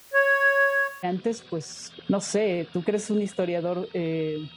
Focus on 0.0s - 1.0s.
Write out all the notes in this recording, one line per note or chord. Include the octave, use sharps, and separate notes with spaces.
C#5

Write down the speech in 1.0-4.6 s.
antes, pues, no sé, tú crees un historiador eh,